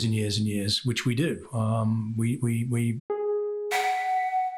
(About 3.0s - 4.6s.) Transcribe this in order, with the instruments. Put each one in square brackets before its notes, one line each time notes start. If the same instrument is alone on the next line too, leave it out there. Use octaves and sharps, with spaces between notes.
[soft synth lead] G#4
[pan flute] F#5 [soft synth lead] B6